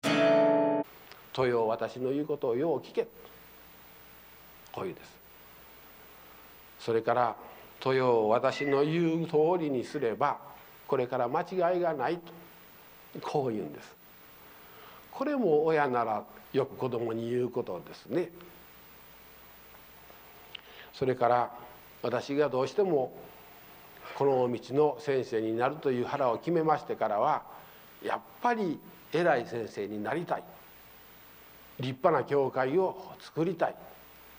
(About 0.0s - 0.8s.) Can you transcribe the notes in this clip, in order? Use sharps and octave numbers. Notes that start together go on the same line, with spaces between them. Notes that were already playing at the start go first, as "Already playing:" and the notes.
C#3 E3 F#3 G#3 A3 D4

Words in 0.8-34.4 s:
とよ私の言うことをよう聞けこういうです。それから「とよ私の言う通りにすればこれから間違いがない」とこう言うんです。これも親ならよく子供に言うことですね。それから私がどうしてもこの道の先生になるという腹を決めましてからはやっぱり偉い先生になりたい。立派な教会を作りたい。